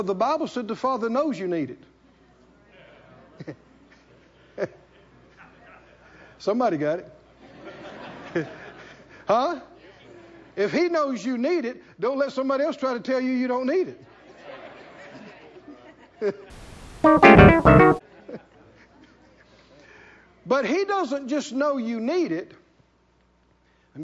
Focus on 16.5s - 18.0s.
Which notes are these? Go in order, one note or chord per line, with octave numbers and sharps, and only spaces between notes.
D#4 D5
G#3 A3 C#4 F4 G4
G#1 D#2 C#3 G3 F#5
E4
C2 D3 D#3 E5
D#3 F#4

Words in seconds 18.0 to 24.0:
but He doesn't just know you need it. I'm